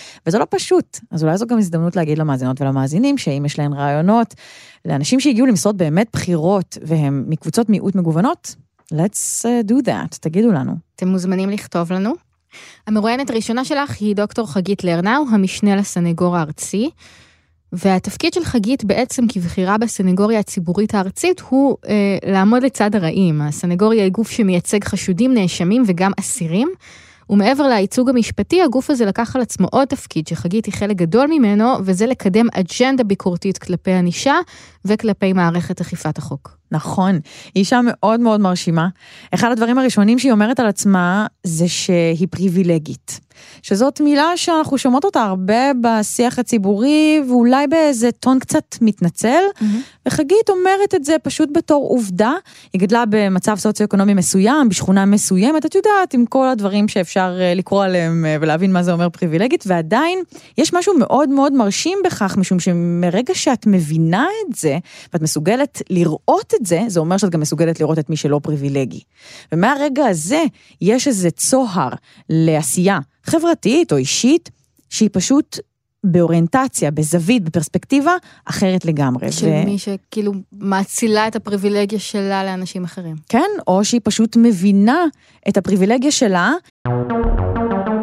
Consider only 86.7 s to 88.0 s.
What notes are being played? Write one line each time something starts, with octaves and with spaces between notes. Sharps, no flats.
B2
A#3
D1
F#2
A#3
G3
A3